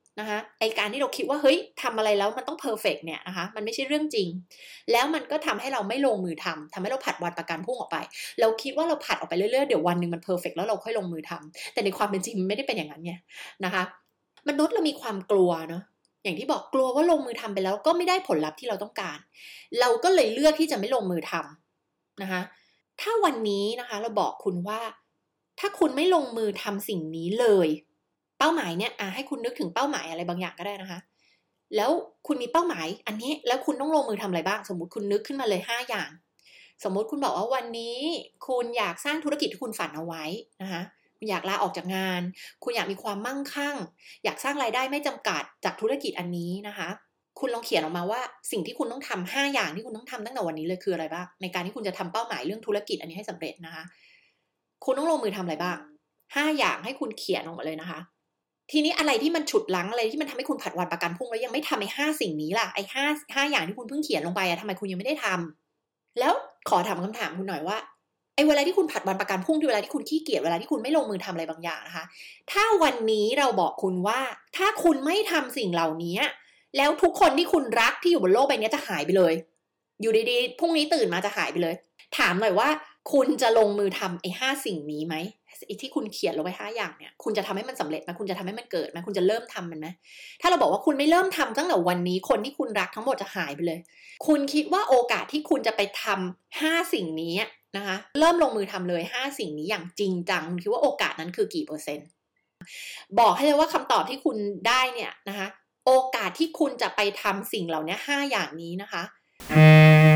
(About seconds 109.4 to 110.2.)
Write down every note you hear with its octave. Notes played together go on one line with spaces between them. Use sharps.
D#3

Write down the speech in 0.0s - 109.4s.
นะคะไอการที่เราคิดว่าเฮ้ยทำอะไรแล้วมันต้อง perfect เนี่ยนะคะมันไม่ใช่เรื่องจริง แล้วมันก็ทำให้เราไม่ลงมือทำทำให้เราผัดวันประกันพรุ่งออกไป เราคิดว่าเราผัดออกไปเรื่อยๆเดี๋ยววันหนึ่งมัน perfect แล้วเราค่อยลงมือทำแต่ในความเป็นจริงมันไม่ได้เป็นอย่างนั้นไง นะคะมนุษย์เรามีความกลัวเนาะอย่างที่บอกกลัวว่าลงมือทำไปแล้วก็ไม่ได้ผลลัพธ์ที่เราต้องการเราก็เลยเลือกที่จะไม่ลงมือทำนะคะถ้าวันนี้นะคะ เราบอกคุณว่าถ้าคุณไม่ลงมือทำสิ่งนี้เลยเป้าหมายเนี่ยอ่าให้คุณนึกถึงเป้าหมายอะไรบางอย่างก็ได้นะคะแล้วคุณมีเป้าหมาย อันนี้แล้วคุณต้องลงมือทำอะไรบ้าง สมมติคุณนึกขึ้นมาเลยห้าอย่างสมมติคุณบอกว่าวันนี้คุณอยากสร้างธุรกิจที่คุณฝันเอาไว้นะคะคุณอยากลาออกจากงานคุณอยากมีความมั่งคั่งอยากสร้างรายได้ไม่จำกัดจากธุรกิจอันนี้นะคะคุณลองเขียนออกมาว่าสิ่งที่คุณต้องทำห้าอย่างที่คุณต้องทำตั้งแต่วันนี้เลยคืออะไรบ้างในการที่คุณจะทำเป้าหมายเรื่องธุรกิจอันนี้ให้สำเร็จนะคะคุณต้องลงมือทำอะไรบ้างห้าอย่างให้คุณเขียนออกมาเลยนะคะทีนี้อะไรที่มันฉุดลังอะไรที่มันทำให้คุณผัดวันประกันพรุ่งแล้วยังไม่ทำไอ้ห้าสิ่งนี้ล่ะไอ้ห้าห้าอย่างที่คุณเพิ่งเขียนลงไปอะทำไมคุณยังไม่ได้ทำแล้วขอถามคำถามคุณหน่อยว่าไอ้เวลาที่คุณผัดวันประกันพรุ่งที่เวลาที่คุณขี้เกียจเวลาที่คุณไม่ลงมือทำอะไรบางอย่างนะคะถ้าวันนี้เราบอกคุณว่าถ้าคุณไม่ทำสิ่งเหล่านี้แล้วทุกคนที่คุณรักที่อยู่บนโลกใบนี้จะหายไปเลยอยู่ดีๆพรุ่งนี้ตื่นมาจะหายไปเลยถามหน่อยว่าคุณจะลงมือทำไอ้ห้าสิ่งนี้ไหมไอ้ที่คุณเขียนลงไปห้าอย่างเนี่ย คุณจะทำให้มันสำเร็จไหมคุณจะทำให้มันเกิดไหมคุณจะเริ่มทำมันไหมถ้าเราบอกว่าคุณไม่เริ่มทำตั้งแต่วันนี้ คนที่คุณรักทั้งหมดจะหายไปเลยคุณคิดว่าโอกาสที่คุณจะไปทำห้าสิ่งนี้นะคะ เริ่มลงมือทำเลยห้าสิ่งนี้อย่างจริงจังคุณคิดว่าโอกาสนั้นคือกี่เปอร์เซ็นต์บอกให้เลยว่าคำตอบที่คุณได้เนี่ยนะคะโอกาสที่คุณจะไปทำสิ่งเหล่านี้ห้าอย่างนี้นะคะ